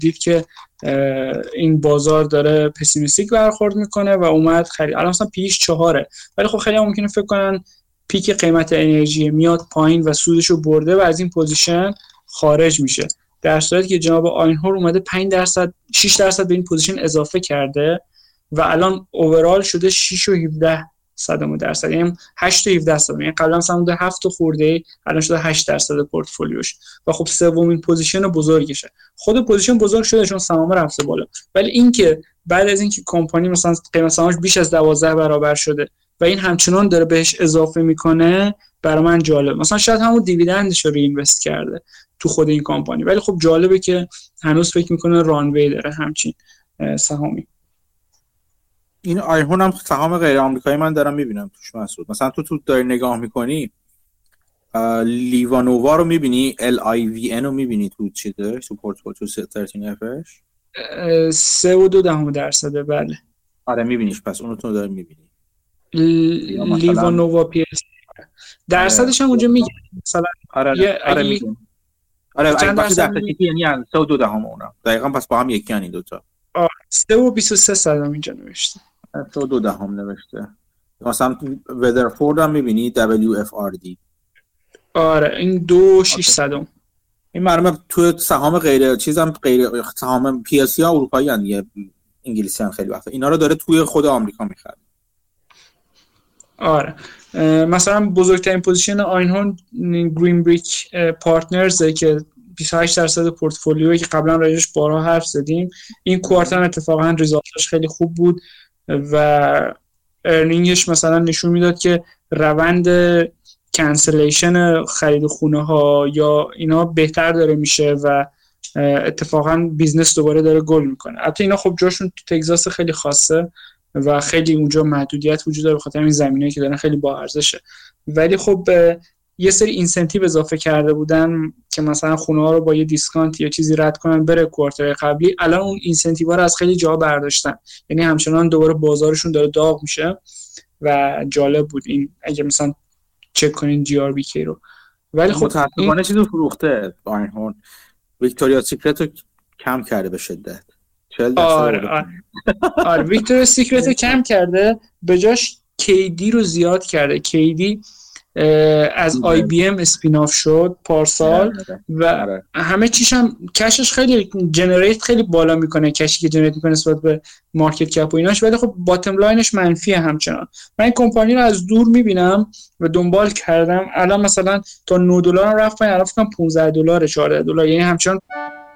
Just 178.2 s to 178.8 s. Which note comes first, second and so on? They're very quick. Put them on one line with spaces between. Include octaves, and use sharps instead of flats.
F#5 D5 D4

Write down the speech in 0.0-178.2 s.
دید که این بازار داره pessimistic برخورد می‌کنه و اومد خرید. الان مثلا پیش چهاره. ولی خب خیلی ممکنه فکر کنن peak قیمت انرژی میاد پایین و سودش رو برده و از این position خارج میشه. در صورتی که جناب آینهورن اومده 5 درصد 6 درصد به این position اضافه کرده و الان overall شده 6 و 17 صدم درصد یعنی 8 تا 17 صدم یعنی قبلا مثلا بوده 7 خورده الان شده 8 درصد پورتفولیوش. و خب سومین position بزرگشه. خود position بزرگ شده چون سهام رفته بالا. ولی اینکه بعد از اینکه کمپانی مثلا قیمت سهامش بیش از 12 برابر شده و این همچنان داره بهش اضافه می‌کنه برای من جالب. مثلا شاید همون dividend ش رو invest کرده تو خود این کمپانی. ولی خب جالبه که هنوز فکر می‌کنه رانوی داره همچین سهامی. این آیهون هم سهام غیر آمریکایی من دارم می‌بینم توش مسعود مثلا تو تو داری نگاه می‌کنی لیوانووا رو می‌بینی ال آی وی ان رو می‌بینی تو چیزه تو پورتفولیو تو 13 افش سه و دو دهم درصده بله. آره میبینیش. پس اونو تو داری می‌بینی. لیوانووا پی اس درصدش هم اونجا میگه. مثلا آره آره میگه. آره چند درصد یعنی 3 و دو دهم اونا. دقیقاً پس با هم یکی این دو تا. آره 3 و 23 صدام اینجا نوشته. 3 و دو دهم نوشته. مثلا ودرفورد هم می‌بینی دی آره این دو شیش صدم این مرمه تو سهام غیر چیزم غیر سهام پی اس ها اروپایی هن دیگه انگلیسی هم خیلی وقت اینا رو داره توی خود آمریکا می‌خره. آره. مثلا بزرگترین position آینهورن Green Brick Partners که 28 درصد پورتفولیوی که قبلا راجعش بارها حرف زدیم. این quarter اتفاقا result ش خیلی خوب بود. و earning ش مثلا نشون می‌داد که روند cancellation خرید خونه ها یا اینا بهتر داره میشه و اتفاقا business دوباره داره گل می‌کنه. البته اینا خب جاشون تو تگزاس خیلی خاصه و خیلی اونجا محدودیت وجود داره بخاطر این زمینه که دارن خیلی با ارزشه ولی خب یه سری incentive اضافه کرده بودن که مثلا خونه ها رو با یه discount یا چیزی رد کنن بره quarter قبلی. الان اون incentive رو از خیلی جا برداشتن. یعنی همچنان دوباره بازارشون داره داغ میشه و جالب بود این اگه مثلا چک کنین GRBK رو. ولی خب متاسفانه این... چیزو فروخته همون Victoria's Secret رو کم کرده به شدت. آره آره, آره Victoria's Secret رو کم کرده به جاش KD رو زیاد کرده. KD از IBM spin-off شد پارسال و آره. همه چیش هم cash ش خیلی generate خیلی بالا می‌کنه cash ی که generate می‌کنه نسبت به market cap و ایناش. ولی خب bottom line ش منفیه همچنان. من این کمپانی رو از دور می‌بینم و دنبال کردم. الان مثلا تا 9 دلار رفت پایین الان فکر 15 دلار 14 دلار. یعنی همچنان